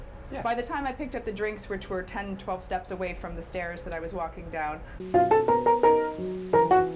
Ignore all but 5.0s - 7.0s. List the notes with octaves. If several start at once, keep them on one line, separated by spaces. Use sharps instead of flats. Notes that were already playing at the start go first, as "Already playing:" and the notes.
Already playing: F#3
B2 F4 F5
A4 A5
B3 A#4 A#5
A#4 A#5
D#4 A#4 A#5
F#3
E3 A#4 A#5
F#4 F#5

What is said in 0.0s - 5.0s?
Yeah. by the time i picked up the drinks which were 10 12 steps away from the stairs that i was walking down